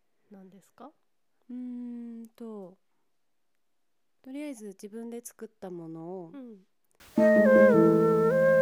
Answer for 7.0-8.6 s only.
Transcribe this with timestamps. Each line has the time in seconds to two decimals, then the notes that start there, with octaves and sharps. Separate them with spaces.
7.17 A3 D#5
7.36 G#3
7.46 C5
7.56 G#3
7.73 E3 A4
8.31 C5